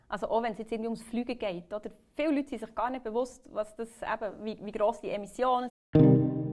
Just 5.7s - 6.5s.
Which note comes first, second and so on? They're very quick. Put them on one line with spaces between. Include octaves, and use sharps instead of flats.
D#3 C3 G3